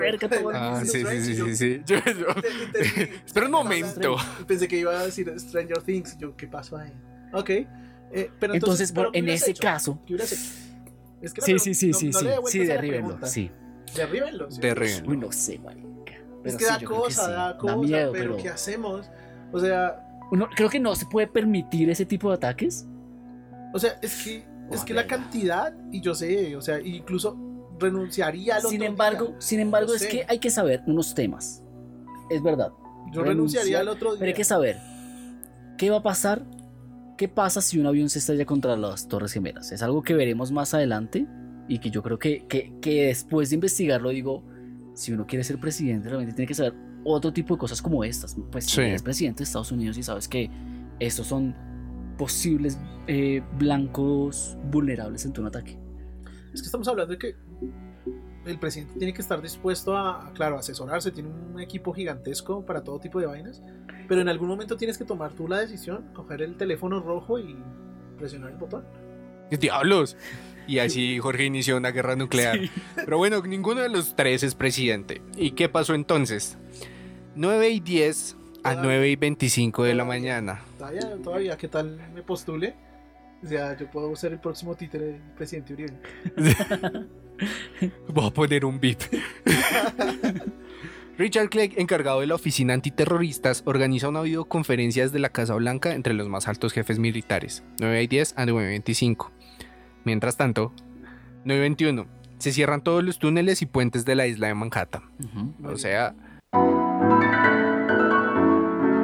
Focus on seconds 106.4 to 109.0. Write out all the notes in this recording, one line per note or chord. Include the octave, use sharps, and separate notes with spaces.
F#2 F#3 B3 E4 F#5 B5
A2 F#3 B3 E4
B5 E6
A6 C#7
F#6 B6
C#3 A3 C#4 F#6 B6
B2 A3 C#4 E4 F#6
E6
C#6 F#6
F#2 F#3 A3 E4
C#3 F#3 A3